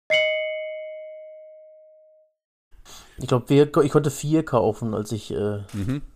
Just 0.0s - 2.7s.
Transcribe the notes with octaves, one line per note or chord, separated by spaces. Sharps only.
D#5 C7 C#7 F#7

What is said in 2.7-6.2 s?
Ich glaube, ich konnte vier kaufen, als ich äh, Mhm.